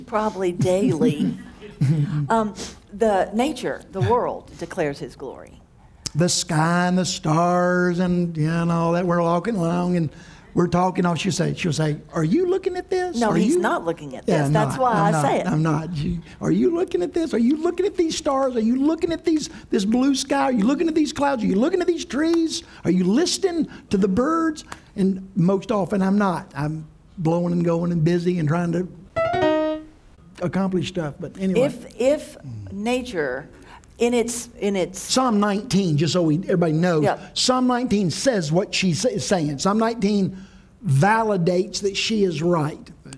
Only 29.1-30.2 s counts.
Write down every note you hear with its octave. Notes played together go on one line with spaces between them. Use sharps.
E5
F5
F#4
D#4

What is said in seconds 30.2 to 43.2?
accomplish stuff. But anyway, if if nature in its in its Psalm 19, just so we, everybody knows, Yeah. Psalm 19 says what she's saying. Psalm 19 validates that she is right.